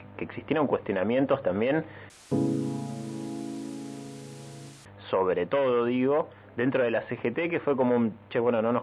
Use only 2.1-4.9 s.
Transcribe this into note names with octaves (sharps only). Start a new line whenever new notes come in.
A2 C#3 G#3 B3